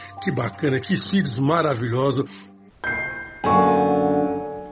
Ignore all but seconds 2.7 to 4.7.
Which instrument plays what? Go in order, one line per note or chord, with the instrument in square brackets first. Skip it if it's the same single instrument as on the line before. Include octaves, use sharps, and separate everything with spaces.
[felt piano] G6 C7
[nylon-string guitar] F#2 D3 A#3 [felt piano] G#5 C#6